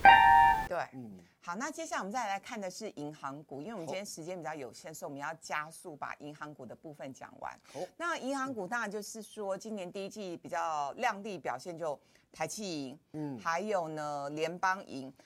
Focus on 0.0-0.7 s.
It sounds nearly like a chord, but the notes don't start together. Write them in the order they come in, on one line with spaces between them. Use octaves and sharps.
G5 A#5 A5